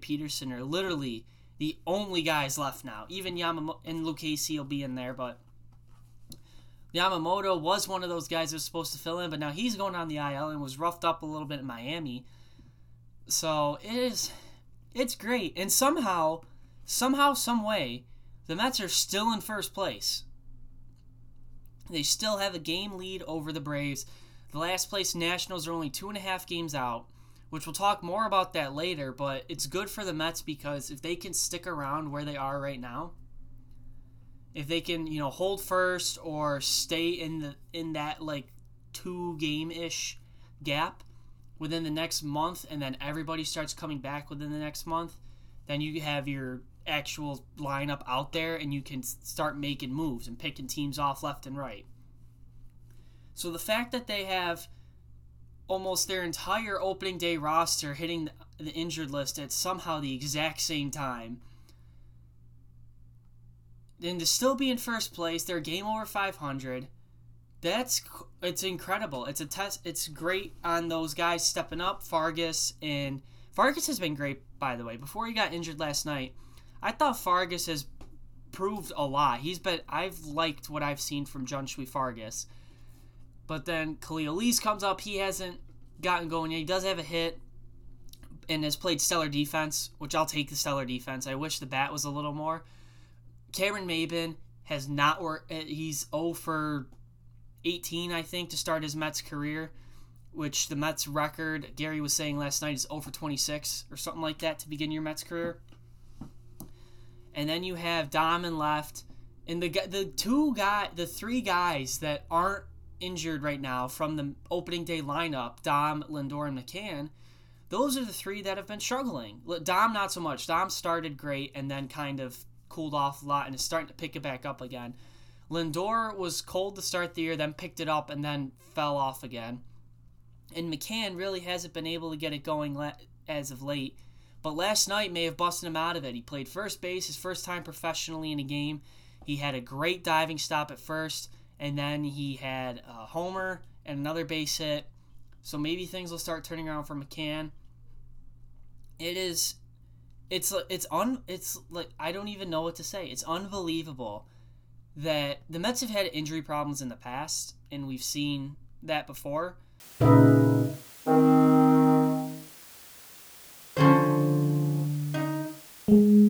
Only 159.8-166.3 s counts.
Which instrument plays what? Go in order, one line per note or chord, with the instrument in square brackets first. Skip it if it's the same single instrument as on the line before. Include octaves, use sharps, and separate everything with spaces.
[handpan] A#2 C#3 D#4 B4 D#5 E5
[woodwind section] D#3 C4
[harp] D3 [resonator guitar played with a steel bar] F3 C#4 C5
[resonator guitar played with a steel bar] D#4
[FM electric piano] G#3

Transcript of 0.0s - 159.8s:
Peterson are literally the only guys left now. Even Yamamoto and Lucchesi will be in there, but Yamamoto was one of those guys that was supposed to fill in, but now he's going on the IL and was roughed up a little bit in Miami. So it is, it's great, and somehow, somehow, some way, the Mets are still in first place. They still have a game lead over the Braves. The last place Nationals are only two and a half games out which we'll talk more about that later, but it's good for the Mets because if they can stick around where they are right now, if they can, you know, hold first or stay in the in that like two game ish gap within the next month and then everybody starts coming back within the next month, then you have your actual lineup out there and you can start making moves and picking teams off left and right. So the fact that they have almost their entire opening day roster hitting the injured list at somehow the exact same time. And to still be in first place, they're game over 500. That's it's incredible. It's a test. It's great on those guys stepping up. Fargas and Fargas has been great, by the way. Before he got injured last night, I thought Fargas has proved a lot. He's been I've liked what I've seen from Johneshwy Fargas. But then Khalil Lees comes up. He hasn't gotten going yet. He does have a hit and has played stellar defense, which I'll take the stellar defense. I wish the bat was a little more. Cameron Maybin has not worked. Uh, he's 0 for 18, I think, to start his Mets career, which the Mets record, Gary was saying last night, is 0 for 26 or something like that to begin your Mets career. And then you have Dom left. And the the two guy, the three guys that aren't injured right now from the opening day lineup, Dom, Lindor, and McCann, those are the three that have been struggling. Dom, not so much. Dom started great and then kind of cooled off a lot and is starting to pick it back up again. Lindor was cold to start the year, then picked it up and then fell off again. And McCann really hasn't been able to get it going as of late. But last night may have busted him out of it. He played first base, his first time professionally in a game. He had a great diving stop at first and then he had a homer and another base hit. So maybe things will start turning around for McCann. It is, it's it's un it's like I don't even know what to say. It's unbelievable that the Mets have had injury problems in the past, and we've seen that before.